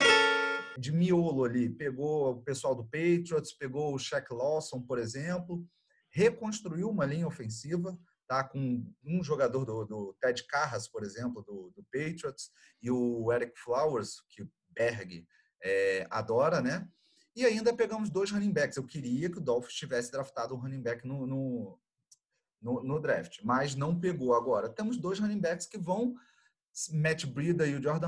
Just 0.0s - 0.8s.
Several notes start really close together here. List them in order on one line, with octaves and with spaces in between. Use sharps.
C#4 A#4 A4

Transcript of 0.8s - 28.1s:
de miolo ali. Pegou o pessoal do Patriots, pegou o Shaq Lawson, por exemplo, reconstruiu uma linha ofensiva, tá? com um jogador do, do Ted Carras, por exemplo, do, do, Patriots, e o Eric Flowers, que Berg é, adora, né? E ainda pegamos dois running backs. Eu queria que o Dolphins tivesse draftado um running back no, no, no, no draft, mas não pegou agora. Temos dois running backs que vão Matt Brida e o Jordan